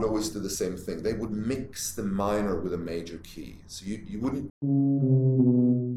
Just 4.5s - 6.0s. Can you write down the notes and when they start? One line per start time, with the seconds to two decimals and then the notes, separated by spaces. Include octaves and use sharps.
4.63 C#3
5.00 C3
5.39 B2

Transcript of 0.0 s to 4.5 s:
always do the same thing. They would mix the minor with a major key, so you, you wouldn't